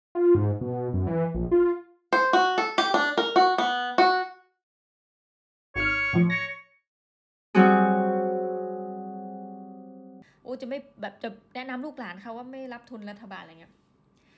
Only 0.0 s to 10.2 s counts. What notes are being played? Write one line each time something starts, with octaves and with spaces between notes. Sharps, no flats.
F4
G#2
B2
F#2
E3
A#1
F4
C5
F#4
A4
G4
D4
A#4
F#4
B3
F#4
G#1 C#5 F6
A2 F3
C#5 A#6
F#3 G3 C4 F#4 G#4